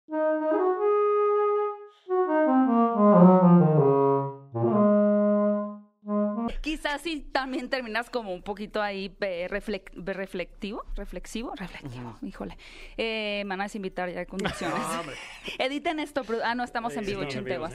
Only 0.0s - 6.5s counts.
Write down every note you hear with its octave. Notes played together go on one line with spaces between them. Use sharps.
D#4
D#4
G#4
F#4
G#4
F#4
D#4
C4
A#3
G#3
F3
F#3
F3
D#3
D#3
C#3
A#2
A#3
G#3
G#3
A#3